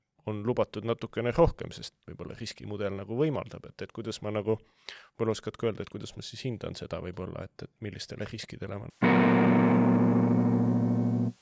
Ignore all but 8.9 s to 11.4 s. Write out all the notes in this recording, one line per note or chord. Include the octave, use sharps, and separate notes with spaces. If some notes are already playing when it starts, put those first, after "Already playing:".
A#2 F#3 A3 B3 A#4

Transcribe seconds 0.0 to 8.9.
on lubatud natukene rohkem, sest võib-olla riskimudel nagu võimaldab, et, et kuidas ma nagu, võib-olla oskad ka öelda, et kuidas ma siis hindan seda võib-olla, et, et millistele riskidele ma